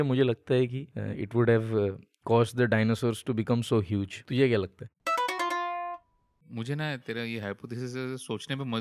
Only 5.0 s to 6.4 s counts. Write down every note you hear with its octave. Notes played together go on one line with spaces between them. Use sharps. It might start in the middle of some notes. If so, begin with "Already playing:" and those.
E5
B4
F#4
F4
F4